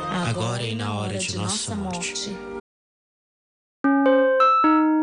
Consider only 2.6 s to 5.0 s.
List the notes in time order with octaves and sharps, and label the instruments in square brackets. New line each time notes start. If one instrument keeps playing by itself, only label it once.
[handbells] C#4
C5
E6
D#4